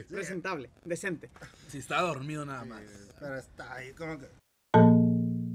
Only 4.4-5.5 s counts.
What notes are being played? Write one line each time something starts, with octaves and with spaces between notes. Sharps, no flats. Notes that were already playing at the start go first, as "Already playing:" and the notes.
A#2 F3 A#3 A4 A5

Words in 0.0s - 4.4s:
presentable, decente. Si está dormido nada más. Pero está ahí como que.